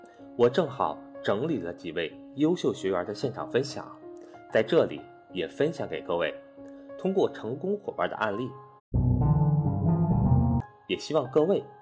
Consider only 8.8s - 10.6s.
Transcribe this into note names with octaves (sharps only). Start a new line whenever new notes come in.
A#1 F#2 B2
D3 E3
G2 C#3
E3 F3
D2 A#2 G3
E2 C3 A#3